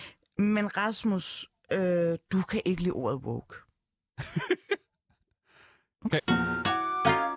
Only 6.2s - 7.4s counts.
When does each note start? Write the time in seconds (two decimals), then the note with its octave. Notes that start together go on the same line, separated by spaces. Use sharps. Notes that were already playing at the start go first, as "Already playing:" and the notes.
6.28 E2 A#2 F3 F#4 F6
6.65 E4 F#4 C#5 F#5 D6
7.05 C#4 D#4 F4 F#4 F5 G#6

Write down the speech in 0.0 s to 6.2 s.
Men Rasmus, øh, du kan ikke lide ordet woke. Okay.